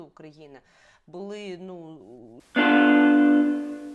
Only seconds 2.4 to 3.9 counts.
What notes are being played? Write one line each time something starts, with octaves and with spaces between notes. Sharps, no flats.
B3 D4 F4 A4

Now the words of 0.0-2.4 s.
України, були ну